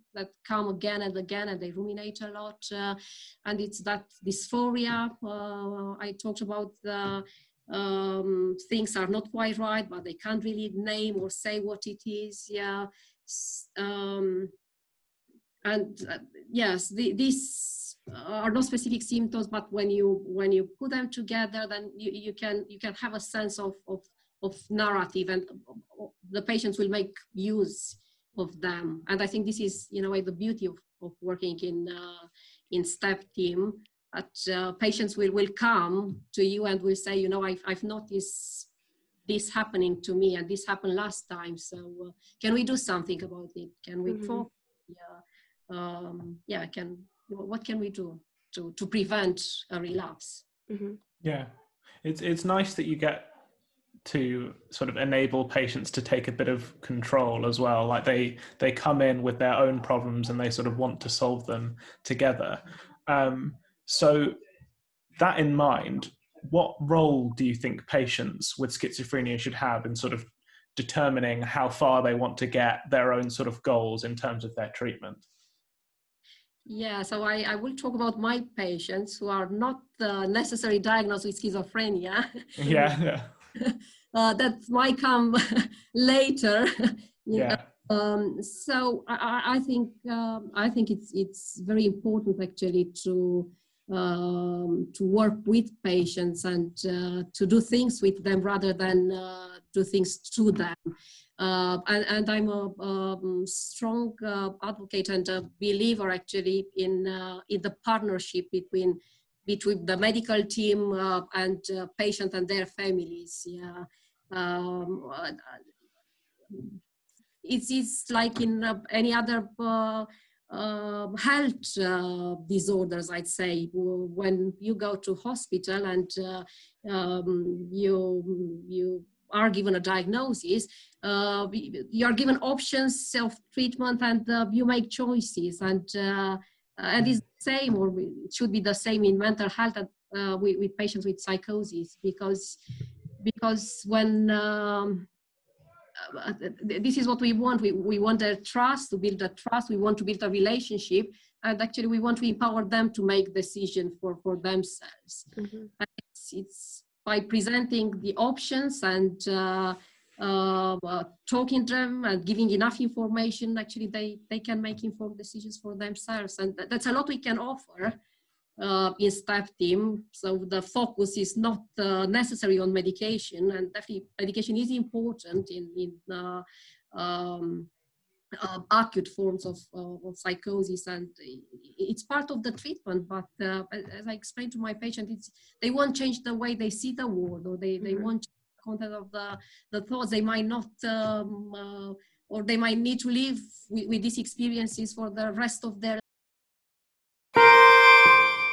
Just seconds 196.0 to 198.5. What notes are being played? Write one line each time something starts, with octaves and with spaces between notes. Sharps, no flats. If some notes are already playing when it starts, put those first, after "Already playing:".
A#4 C5 C6 D6 D7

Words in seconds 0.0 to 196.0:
that come again and again and they ruminate a lot uh, and it's that dysphoria. Uh, i talked about the um, things are not quite right but they can't really name or say what it is yeah. Um, and uh, yes the, these are not specific symptoms but when you when you put them together then you, you can you can have a sense of of, of narrative and uh, the patients will make use of them. And i think this is in a way the beauty of, of working in uh, in step team that uh, patients will will come to you and will say you know i've, I've noticed this happening to me and this happened last time so uh, can we do something about it? Can we Mhm. talk? Yeah. Um, yeah can what can we do to to prevent a relapse hmm Yeah, it's it's nice that you get to sort of enable patients to take a bit of control as well. Like they they come in with their own problems and they sort of want to solve them together. Um, so that in mind, what role do you think patients with schizophrenia should have in sort of determining how far they want to get their own sort of goals in terms of their treatment? Yeah so i, I will talk about my patients who are not uh, necessarily diagnosed with schizophrenia. Yeah, uh, that might come later yeah, um, so I, I- I think um, I think it's it's very important actually to um, to work with patients and uh, to do things with them rather than uh, do things to them. Uh, and, and I'm a um, strong uh, advocate and a believer actually in uh, in the partnership between between the medical team uh, and uh, patient and their families. Yeah. Um, uh, it's, it's like in any other uh, uh, health uh, disorders, I'd say. When you go to hospital and uh, um, you you are given a diagnosis, uh, you are given options self treatment, and uh, you make choices. And uh, and it's the same, or it should be the same in mental health and, uh, with, with patients with psychosis, because because when um, uh, this is what we want. We, we want a trust to build a trust. We want to build a relationship, and actually, we want to empower them to make decisions for for themselves. hmm It's, it's by presenting the options and uh, uh, uh, talking to them and giving enough information. Actually, they they can make informed decisions for themselves, and that- that's a lot we can offer uh, in STEP team. So the focus is not uh, necessary on medication, and definitely medication is important in in uh, um, uh, acute forms of, uh, of psychosis, and it's part of the treatment. But uh, as I explained to my patient, it's they won't change the way they see the world, or they they Mhm. won't change the content of the the thoughts. They might not. Um, uh, or they might need to live with, with these experiences for the rest of their